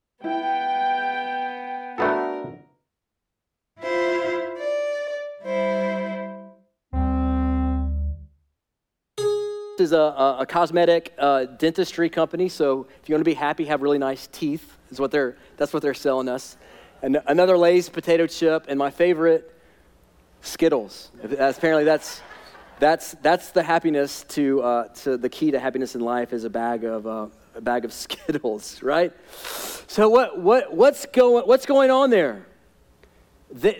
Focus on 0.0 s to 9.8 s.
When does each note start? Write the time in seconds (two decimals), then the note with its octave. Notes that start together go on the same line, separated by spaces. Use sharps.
0.24 B3 E4 G5
1.98 A3 B3 D4 F#4 A4 A#4
3.80 E4 F4 C5 F5
4.57 D5
5.42 G3 E4 C5
6.93 D2 G3 C4
9.18 G#4